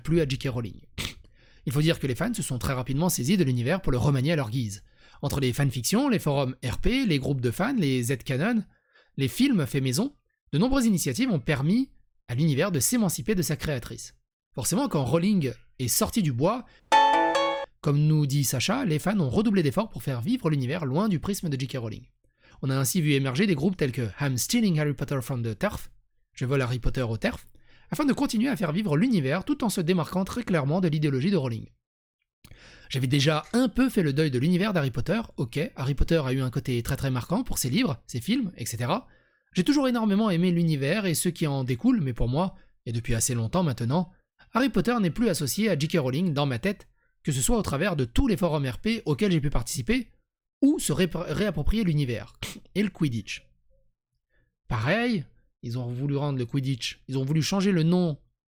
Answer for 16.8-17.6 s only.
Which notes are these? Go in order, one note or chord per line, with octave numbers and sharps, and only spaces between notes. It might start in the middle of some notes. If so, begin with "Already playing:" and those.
C#4 A4
E3
E3 C#5